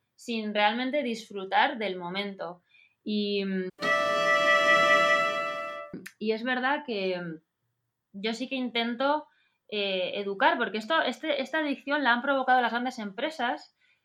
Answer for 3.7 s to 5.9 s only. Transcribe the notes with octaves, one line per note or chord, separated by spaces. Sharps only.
D5 E5